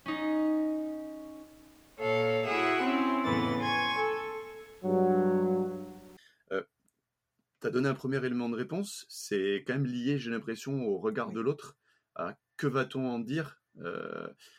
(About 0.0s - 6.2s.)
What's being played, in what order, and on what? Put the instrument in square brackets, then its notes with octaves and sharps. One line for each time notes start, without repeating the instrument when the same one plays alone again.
[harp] C#4 D#4
[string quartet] A#2 A4 C#5 F5
E4 F#4 G#4 E5 F#5
C4 C#4 E4
F2 A2 C#3 E3 B3 A6
G#5 C6 C#6 G#6
A4
[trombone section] G2 F#3